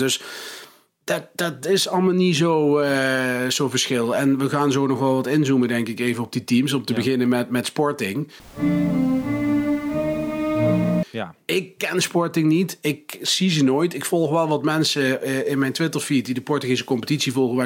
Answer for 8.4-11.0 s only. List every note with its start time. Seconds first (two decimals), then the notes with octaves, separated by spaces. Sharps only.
8.56 F2 D3 A3 D4
8.90 C4
9.24 A#2 A3 D4
9.91 D#2 D3 A3 D#4
10.25 D#4
10.59 A#2 F3 A3